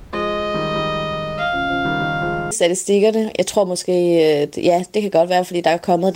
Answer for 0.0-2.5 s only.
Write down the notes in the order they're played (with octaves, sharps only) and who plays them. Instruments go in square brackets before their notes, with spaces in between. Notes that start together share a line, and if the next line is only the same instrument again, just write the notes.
[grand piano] F3 G#3 [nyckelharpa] D#5
[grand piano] D#3 G3
D#3 G3
[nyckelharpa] F5
[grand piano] C#3 F3
C#3 F3
D#3 G3
D#3 G3
F3 G#3